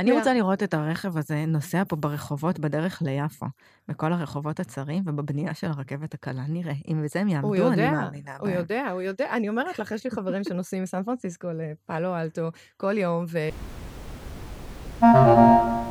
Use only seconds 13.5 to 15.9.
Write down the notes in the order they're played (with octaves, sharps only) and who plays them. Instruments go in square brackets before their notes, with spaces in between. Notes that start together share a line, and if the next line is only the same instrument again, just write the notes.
[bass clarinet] A#3
C3
A#2
A#3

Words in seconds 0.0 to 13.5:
אני רוצה לראות את הרכב הזה נוסע פה ברחובות, בדרך ליפו, בכל הרחובות הצרים ובבנייה של הרכבת הקלה, נראה. אם בזה הם יעמדו, יודע, אני מאמינה בהם. הוא יודע, הוא יודע. אני אומרת לך, יש לי חברים שנוסעים מסן פרנסיסקו לפאלו אלטו כל יום. ו...